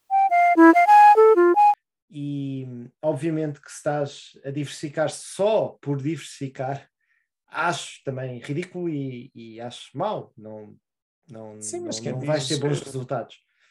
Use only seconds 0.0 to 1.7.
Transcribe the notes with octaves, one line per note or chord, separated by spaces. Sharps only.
G5
F5
E4
F5
G#5
A4
F4
G#5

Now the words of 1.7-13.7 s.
e obviamente que se estás a diversificar só por diversificar, acho também ridículo e, e acho mau, não, não, Sim, não, não vais ter bons resultados.